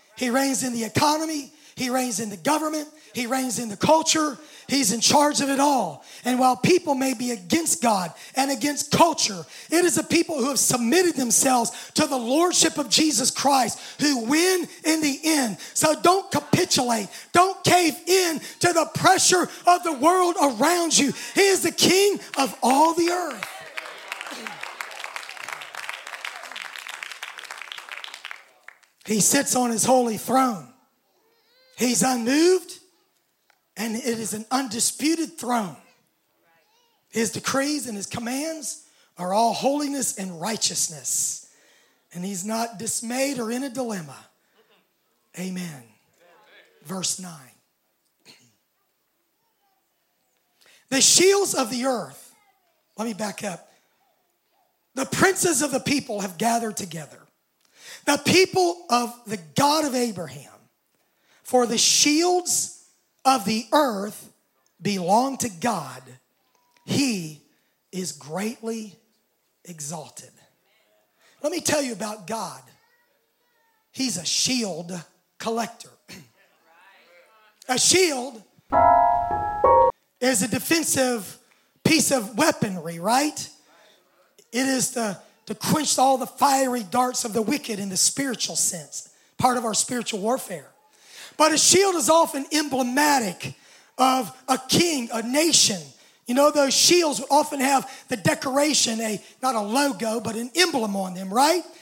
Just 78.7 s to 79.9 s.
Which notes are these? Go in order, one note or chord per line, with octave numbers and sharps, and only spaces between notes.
E5 F5 G#5 A#5 B5 E6
G#5
B4 C5 A#5 C#6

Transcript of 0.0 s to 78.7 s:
He reigns in the economy, he reigns in the government, he reigns in the culture, He's in charge of it all. And while people may be against God and against culture, it is the people who have submitted themselves to the lordship of Jesus Christ who win in the end. So don't capitulate. Don't cave in to the pressure of the world around you. He is the king of all the earth. He sits on his holy throne. He's unmoved and it is an undisputed throne. His decrees and his commands are all holiness and righteousness. And he's not dismayed or in a dilemma. Amen. Verse 9. The shields of the earth, let me back up. The princes of the people have gathered together. The people of the God of Abraham, for the shields of the earth belong to God, he is greatly exalted. Let me tell you about God. He's a shield collector. a shield